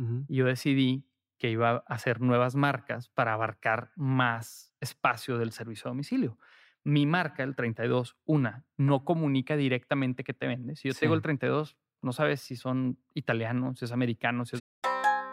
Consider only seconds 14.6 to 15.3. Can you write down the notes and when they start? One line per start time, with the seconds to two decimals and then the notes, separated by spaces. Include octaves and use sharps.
14.84 G3 C4
15.04 G#5